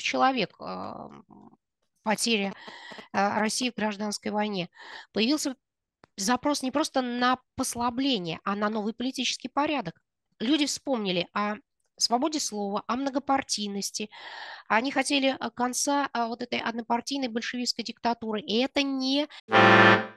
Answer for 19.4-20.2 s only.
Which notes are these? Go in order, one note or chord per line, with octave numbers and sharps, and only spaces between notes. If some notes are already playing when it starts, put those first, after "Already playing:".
A2 G3 C4 F4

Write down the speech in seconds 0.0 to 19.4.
человек а, потери а, России в гражданской войне. Появился запрос не просто на послабление, а на новый политический порядок. Люди вспомнили о свободе слова, о многопартийности. Они хотели конца а, вот этой однопартийной большевистской диктатуры. И это не